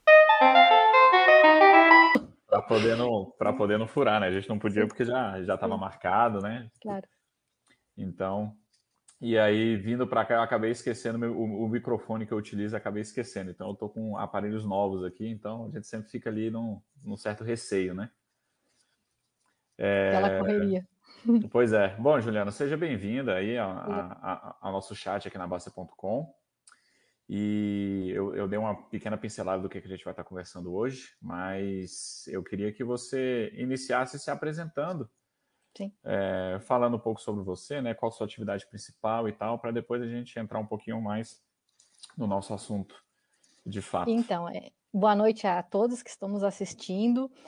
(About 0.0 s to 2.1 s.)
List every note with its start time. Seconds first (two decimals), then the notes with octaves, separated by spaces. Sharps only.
0.07 D#5
0.29 A5
0.41 C4
0.55 F5
0.71 A4
0.93 C5
1.13 F#4
1.28 D#5
1.43 D#4
1.61 G4
1.73 E4
1.91 B5